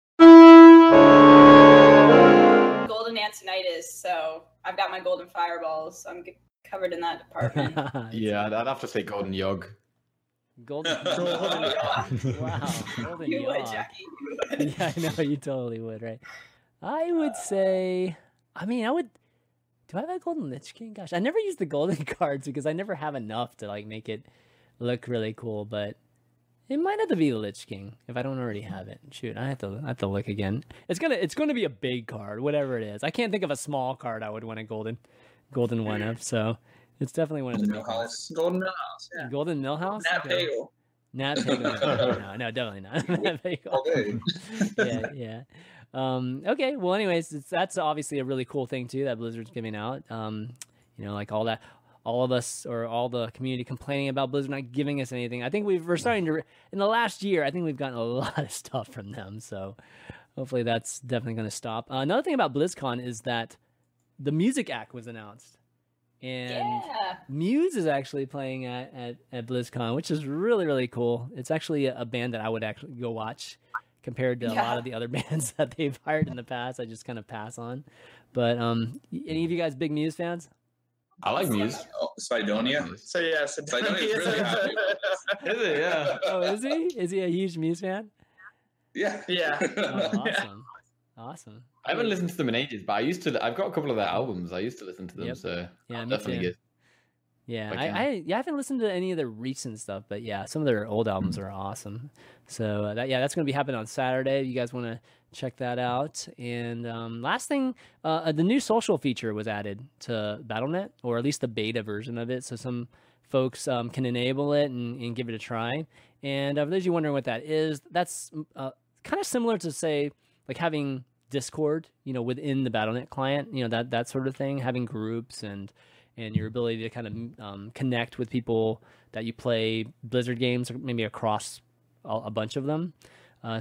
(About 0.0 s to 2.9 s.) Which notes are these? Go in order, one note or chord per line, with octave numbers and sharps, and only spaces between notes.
E4
D2 D3 G#3 C5 C#5
D3 G#3 A#3 C4 F4 A#4